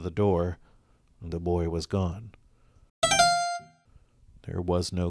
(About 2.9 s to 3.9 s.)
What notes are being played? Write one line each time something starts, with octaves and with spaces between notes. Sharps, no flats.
E5
G5
F5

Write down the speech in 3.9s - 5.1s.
There was no